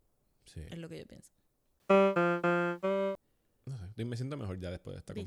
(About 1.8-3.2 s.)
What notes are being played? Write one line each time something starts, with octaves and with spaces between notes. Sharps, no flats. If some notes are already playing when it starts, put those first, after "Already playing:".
G3
F3
F3
G3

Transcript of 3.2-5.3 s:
No sé, me siento mejor ya después de esta ¿Viste?